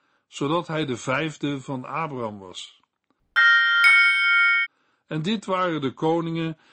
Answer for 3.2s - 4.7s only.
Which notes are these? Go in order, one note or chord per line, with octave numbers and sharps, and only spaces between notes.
F6 G6 A#6 C7
F6 A#6 C#7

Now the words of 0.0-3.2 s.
zodat hij de vijfde van Abraham was.